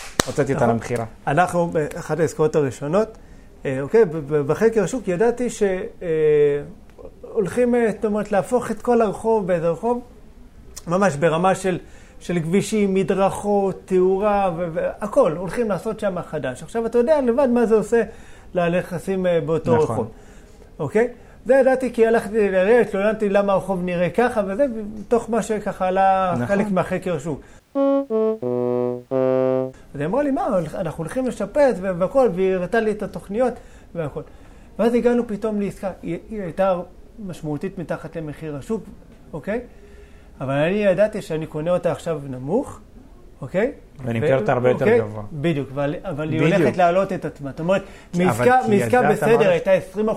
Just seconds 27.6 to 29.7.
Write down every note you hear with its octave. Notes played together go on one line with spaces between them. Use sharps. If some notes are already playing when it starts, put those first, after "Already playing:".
C#4
A3
B2
C3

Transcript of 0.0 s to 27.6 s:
הוצאתי אותה נכון. למכירה. אנחנו, באחת העסקאות הראשונות, אה, אוקיי, בחקר השוק ידעתי שהולכים, זאת אומרת, להפוך את כל הרחוב באיזה רחוב, ממש ברמה של, של כבישים, מדרכות, תאורה והכול, הולכים לעשות שם חדש. עכשיו, אתה יודע לבד מה זה עושה לנכסים אה, באותו נכון. רחוב, אוקיי? זה ידעתי כי הלכתי לעירייה, התלוננתי למה הרחוב נראה ככה וזה, מתוך מה שככה עלה נכון. חלק מהחקר השוק.